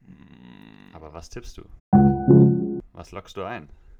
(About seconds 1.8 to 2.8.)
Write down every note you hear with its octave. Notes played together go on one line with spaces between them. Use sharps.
C#2 F#5
C#3 F3 G#3